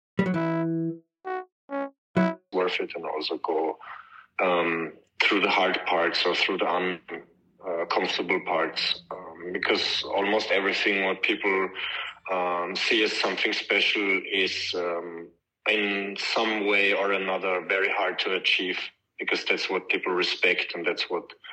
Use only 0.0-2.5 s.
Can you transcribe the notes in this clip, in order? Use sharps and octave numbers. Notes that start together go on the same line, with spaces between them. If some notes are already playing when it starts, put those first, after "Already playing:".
G3
F#3
E3 E4
F#4
C#4
F#3 E4